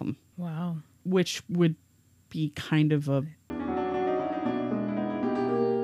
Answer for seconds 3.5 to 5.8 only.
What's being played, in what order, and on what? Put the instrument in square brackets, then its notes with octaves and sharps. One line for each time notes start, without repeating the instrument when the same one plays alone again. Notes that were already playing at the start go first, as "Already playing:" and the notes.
Already playing: [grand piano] E2 [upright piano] D4
[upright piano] C#4
[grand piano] F#3
[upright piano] D4
[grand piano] F#3 [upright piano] D4
[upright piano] D#4
[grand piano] F#3 [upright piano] E4
[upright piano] D#4
[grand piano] B2 [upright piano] D4
[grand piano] G#3
[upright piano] E4
[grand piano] B3 [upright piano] D#4
[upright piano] E4
[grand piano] B2 [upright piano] G4
[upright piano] G4
[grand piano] A#3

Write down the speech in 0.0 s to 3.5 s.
them, Wow. which would be kind of a